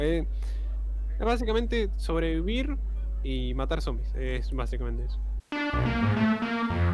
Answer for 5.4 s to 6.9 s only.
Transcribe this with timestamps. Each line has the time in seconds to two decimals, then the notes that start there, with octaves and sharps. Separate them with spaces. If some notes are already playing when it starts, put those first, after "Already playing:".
5.52 D4
5.73 B1
5.86 A#3
6.03 G#2
6.16 A3
6.42 A#3
6.70 F2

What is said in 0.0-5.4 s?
Eh, es básicamente sobrevivir y matar zombies. Es básicamente eso.